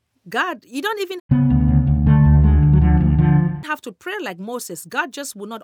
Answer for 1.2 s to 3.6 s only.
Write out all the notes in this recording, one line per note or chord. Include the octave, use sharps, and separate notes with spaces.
C#3 B3
D2
C#3
D2
D3 A3
D2
D3 G#3
D2
F#3
D3 F3
D2
D3 F3